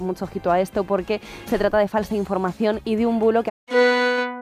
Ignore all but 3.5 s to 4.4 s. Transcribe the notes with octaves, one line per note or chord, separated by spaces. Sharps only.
B3 B4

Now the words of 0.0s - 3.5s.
Mucho ojito a esto porque se trata de falsa información y de un bulo que